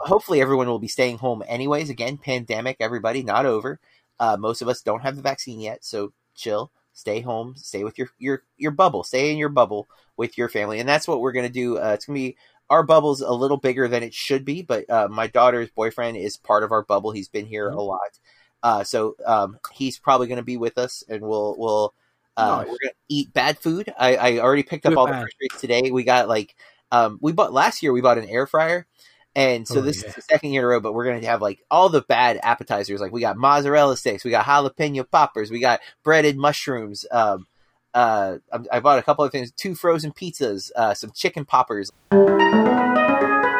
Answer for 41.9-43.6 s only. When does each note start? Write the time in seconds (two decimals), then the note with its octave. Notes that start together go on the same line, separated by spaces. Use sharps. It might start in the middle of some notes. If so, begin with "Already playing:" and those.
42.12 G3
42.27 E4
42.39 A#5
42.53 A3
42.66 B3
42.77 B4
42.96 D#5
43.08 C#4
43.21 G#4
43.43 B4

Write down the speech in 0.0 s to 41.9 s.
Hopefully, everyone will be staying home anyways. Again, pandemic, everybody not over. Uh, most of us don't have the vaccine yet, so chill, stay home, stay with your your your bubble, stay in your bubble with your family, and that's what we're going to do. Uh, it's going to be our bubble's a little bigger than it should be, but uh, my daughter's boyfriend is part of our bubble. He's been here mm-hmm. a lot, uh, so um, he's probably going to be with us, and we'll we'll uh, nice. We're gonna eat bad food. I, I already picked up Good all bad. the groceries today. We got like um, we bought last year. We bought an air fryer, and so oh, this yeah. is the second year in a row. But we're gonna have like all the bad appetizers. Like we got mozzarella sticks, we got jalapeno poppers, we got breaded mushrooms. Um, uh, I bought a couple of things, two frozen pizzas, uh, some chicken poppers.